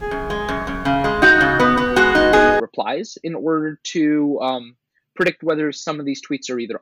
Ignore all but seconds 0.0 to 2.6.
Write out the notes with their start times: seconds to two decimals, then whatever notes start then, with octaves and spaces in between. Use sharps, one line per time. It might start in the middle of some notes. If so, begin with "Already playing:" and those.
Already playing: G#4
0.11 F#2
0.30 G#3
0.49 F#2
0.67 F#2
0.85 C#3
1.04 G#3
1.22 D#4 F#4
1.41 C#3
1.60 B3
1.77 B3
1.96 G#3 F#4
2.15 D#4
2.33 B3 G#4